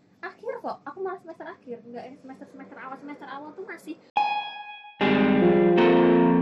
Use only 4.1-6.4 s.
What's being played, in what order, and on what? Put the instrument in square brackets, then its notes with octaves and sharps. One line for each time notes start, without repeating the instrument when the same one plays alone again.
[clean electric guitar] G#5
[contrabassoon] G#1 [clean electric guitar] G3 G#4
[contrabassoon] F3
[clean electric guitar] A#3 C4 A4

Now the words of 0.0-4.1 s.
akhir kok aku malah semester akhir enggak yang semester semester awal semester awal tuh masih